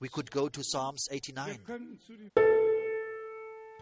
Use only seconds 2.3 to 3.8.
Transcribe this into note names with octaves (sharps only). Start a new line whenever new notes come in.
A4